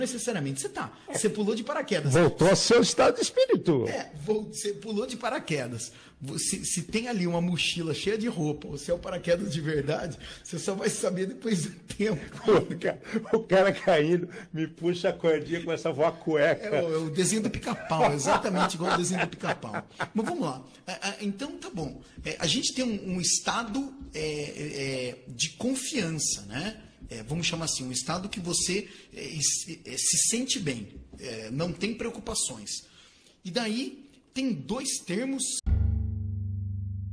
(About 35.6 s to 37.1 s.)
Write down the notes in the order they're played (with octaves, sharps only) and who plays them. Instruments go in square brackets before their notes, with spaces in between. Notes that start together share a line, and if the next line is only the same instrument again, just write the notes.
[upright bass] D2 G2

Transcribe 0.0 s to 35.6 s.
necessariamente você está. Você pulou de paraquedas. Voltou a ser o estado de espírito. É, você pulou de paraquedas. Se, se tem ali uma mochila cheia de roupa, ou se é o paraquedas de verdade, você só vai saber depois do tempo. O cara, o cara caindo, me puxa a cordinha, começa a voar cueca. É o, é o desenho do pica-pau, exatamente igual o desenho do pica-pau. Mas vamos lá. É, é, Então, tá bom. É, A gente tem um, um estado é, é, de confiança, né? É, vamos chamar assim, um estado que você é, se, é, se sente bem, é, não tem preocupações. E daí tem dois termos